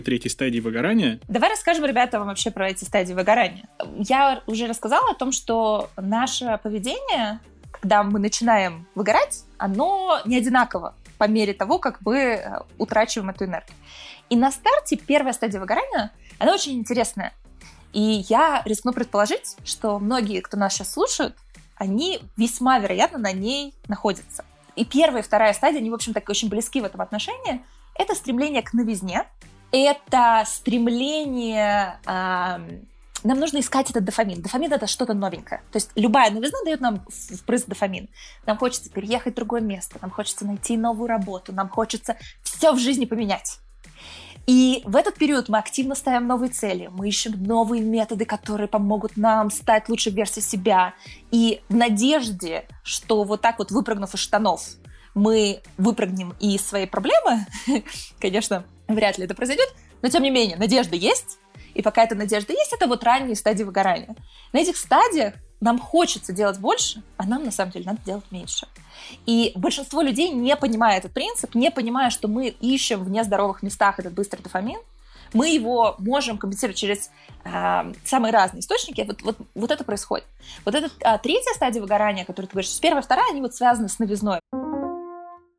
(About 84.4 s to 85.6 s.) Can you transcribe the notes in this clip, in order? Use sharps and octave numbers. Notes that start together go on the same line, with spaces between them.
C4
D#4
C#4
F4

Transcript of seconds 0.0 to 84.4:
и третьей стадией выгорания. Давай расскажем ребятам вообще про эти стадии выгорания. Я уже рассказала о том, что наше поведение, когда мы начинаем выгорать, оно не одинаково по мере того, как мы э, утрачиваем эту энергию. И на старте первая стадия выгорания, она очень интересная. И я рискну предположить, что многие, кто нас сейчас слушают, они весьма вероятно на ней находятся. И первая и вторая стадия, они, в общем, так очень близки в этом отношении. Это стремление к новизне, это стремление нам нужно искать этот дофамин. Дофамин это что-то новенькое. То есть любая новизна дает нам впрыск дофамин. Нам хочется переехать в другое место, нам хочется найти новую работу, нам хочется все в жизни поменять. И в этот период мы активно ставим новые цели, мы ищем новые методы, которые помогут нам стать лучшей версией себя. И в надежде, что вот так вот выпрыгнув из штанов, мы выпрыгнем из своей проблемы, конечно, вряд ли это произойдет, но тем не менее, надежда есть, и пока эта надежда есть, это вот ранние стадии выгорания. На этих стадиях нам хочется делать больше, а нам на самом деле надо делать меньше. И большинство людей, не понимая этот принцип, не понимая, что мы ищем в нездоровых местах этот быстрый дофамин, мы его можем компенсировать через э, самые разные источники. Вот, вот, вот это происходит. Вот эта э, третья стадия выгорания, которую ты говоришь, первая, вторая, они вот связаны с новизной.